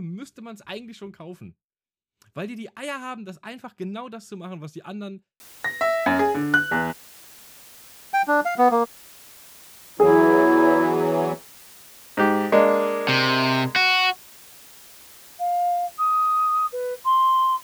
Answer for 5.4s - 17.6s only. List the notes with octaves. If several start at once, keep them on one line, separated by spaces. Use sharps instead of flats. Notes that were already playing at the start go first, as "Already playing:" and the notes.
A#6
E5
F#2
G#4
D3
F#6
E2
G5
D4
F5
B3
A#3
E2 E3 F#3 E4 G#4
G#2 G4
G#3 A#3 D4
C3
F#4
F5
D#6
B4
C6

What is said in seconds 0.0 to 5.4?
müsste man es eigentlich schon kaufen. Weil die die Eier haben, das einfach genau das zu machen, was die anderen,